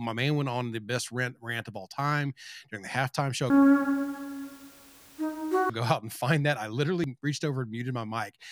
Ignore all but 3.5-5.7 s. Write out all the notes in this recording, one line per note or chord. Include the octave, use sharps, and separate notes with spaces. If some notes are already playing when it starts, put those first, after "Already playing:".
Already playing: C#4
D#4
F#4